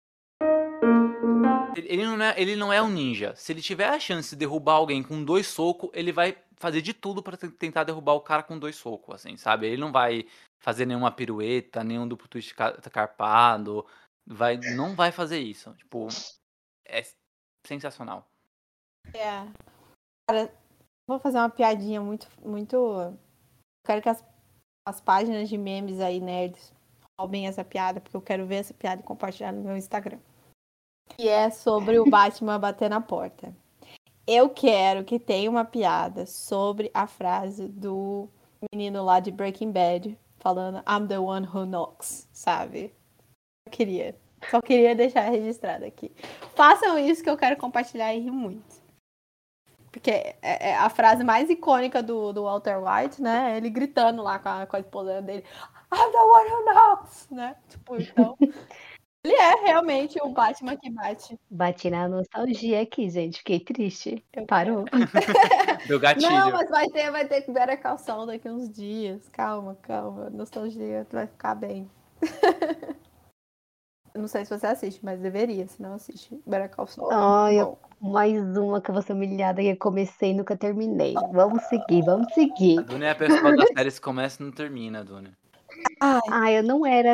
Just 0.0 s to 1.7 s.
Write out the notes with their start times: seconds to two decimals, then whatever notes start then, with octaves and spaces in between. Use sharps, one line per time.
0.41 D#4
0.82 A#3
1.23 A#3
1.35 A#3
1.44 C4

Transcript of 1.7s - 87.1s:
Ele não, é, ele não é um ninja. Se ele tiver a chance de derrubar alguém com dois socos, ele vai fazer de tudo pra te- tentar derrubar o cara com dois socos, assim, sabe? Ele não vai fazer nenhuma pirueta, nenhum duplo twist ca- carpado, vai, não vai fazer isso. Tipo, é sensacional. É. Cara, vou fazer uma piadinha muito, muito. Quero que as, as páginas de memes aí, nerds, roubem essa piada, porque eu quero ver essa piada e compartilhar no meu Instagram. Que é sobre o Batman bater na porta. Eu quero que tenha uma piada sobre a frase do menino lá de Breaking Bad, falando I'm the one who knocks, sabe? Eu queria. Só queria deixar registrado aqui. Façam isso que eu quero compartilhar e rir muito. Porque é, é a frase mais icônica do, do Walter White, né? Ele gritando lá com a, com a esposa dele. I'm the one who knocks, né? Tipo, então. ele é realmente o Batman que bate. Bati na nostalgia aqui, gente. Fiquei triste. Eu Parou. Deu gatilho. Não, mas vai ter, vai ter Better Call Saul daqui uns dias. Calma, calma. Nostalgia vai ficar bem. Não sei se você assiste, mas deveria, se não assiste. Better Call Saul. Ai. Mais uma que eu vou ser humilhada que eu comecei e nunca terminei. Vamos seguir, vamos A seguir. Duna é a pessoa das séries que começa e não termina, Duna. Ai, Ah, eu não era